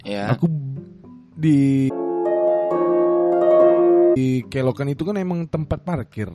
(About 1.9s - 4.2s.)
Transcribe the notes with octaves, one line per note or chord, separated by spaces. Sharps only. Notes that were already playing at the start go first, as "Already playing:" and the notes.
Already playing: F3 A3 C#4
D#5
F5
F3 A#3 D#4 C#5
F5
D#5
C#5
F3 A#3 F4 C5